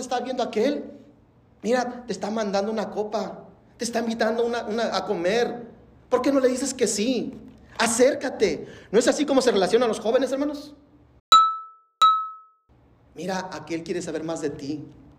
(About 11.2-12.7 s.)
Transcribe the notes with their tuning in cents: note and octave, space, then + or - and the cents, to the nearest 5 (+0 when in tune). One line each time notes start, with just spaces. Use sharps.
E6 -15
E6 -35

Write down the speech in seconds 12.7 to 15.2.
Mira, aquel quiere saber más de ti.